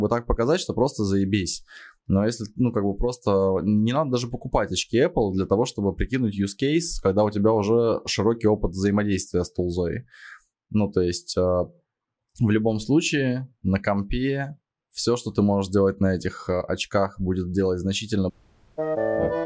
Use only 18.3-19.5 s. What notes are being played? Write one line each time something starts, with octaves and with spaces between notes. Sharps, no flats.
D#3 D#5
A2 D5
D2 G2 E3
E3 B4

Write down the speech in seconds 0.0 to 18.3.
бы так показать, что просто заебись. Но если, ну, как бы просто не надо даже покупать очки Apple для того, чтобы прикинуть use case, когда у тебя уже широкий опыт взаимодействия с тулзой. Ну, то есть, э, в любом случае, на компе все, что ты можешь делать на этих э, очках, будет делать значительно